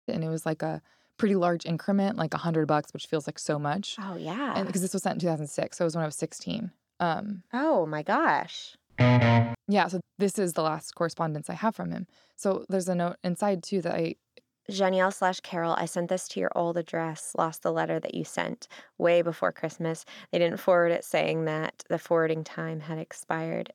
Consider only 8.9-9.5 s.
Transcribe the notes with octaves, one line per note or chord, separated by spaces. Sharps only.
B2
A#2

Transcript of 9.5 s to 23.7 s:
yeah, so this is the last correspondence I have from him. So there's a note inside too that I Janielle slash Carol, I sent this to your old address, lost the letter that you sent way before Christmas. They didn't forward it saying that the forwarding time had expired.